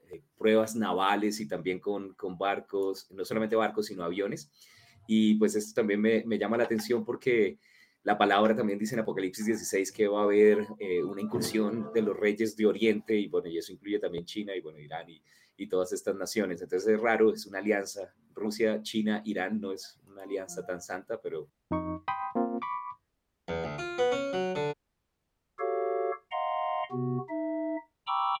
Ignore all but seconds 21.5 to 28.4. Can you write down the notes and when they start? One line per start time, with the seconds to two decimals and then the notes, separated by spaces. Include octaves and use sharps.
21.71 F2 D#4 C#6
22.08 G5 B5 C6 D#6
22.35 A#3 C4 F4
22.62 B5 C#6 D6
23.48 E2
23.64 D2
23.78 F4
23.98 B3
24.12 C#4
24.33 F#3
24.55 D3
25.59 F#4 G4 A4 C#5 F5
26.31 D#5 F5 F#5 A#5 C6
26.91 C3 B3 F#4
27.29 D#4 E5
28.07 G5 A#5 B5 C#6 D6 E6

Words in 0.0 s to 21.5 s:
eh, pruebas navales y también con, con barcos, no solamente barcos, sino aviones. Y pues esto también me, me llama la atención porque la palabra también dice en Apocalipsis 16 que va a haber eh, una incursión de los reyes de Oriente y bueno, y eso incluye también China y bueno, Irán y, y todas estas naciones. Entonces es raro, es una alianza. Rusia, China, Irán no es una alianza tan santa, pero,